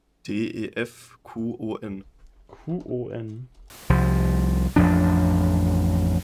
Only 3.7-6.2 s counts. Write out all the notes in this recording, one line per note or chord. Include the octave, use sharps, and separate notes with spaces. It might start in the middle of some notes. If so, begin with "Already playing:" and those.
C2 F3
A1 F2 F3 D4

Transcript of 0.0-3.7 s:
D-E-F-Q-O-N. Q-O-N.